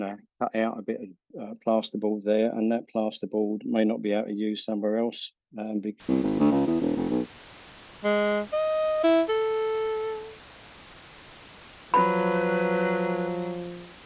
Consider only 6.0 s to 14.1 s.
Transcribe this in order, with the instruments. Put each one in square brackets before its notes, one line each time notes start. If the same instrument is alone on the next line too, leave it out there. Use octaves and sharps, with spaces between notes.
[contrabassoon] C2
G#1
D2
C#2
E2
E1
F1
B1
[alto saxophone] G#3
D#5
E4
A4
[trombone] F3 [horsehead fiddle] F#3 [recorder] B4 [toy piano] B5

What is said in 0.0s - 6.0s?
going to cut out a bit of uh, plasterboard there, and that plasterboard may not be able to use somewhere else. Um,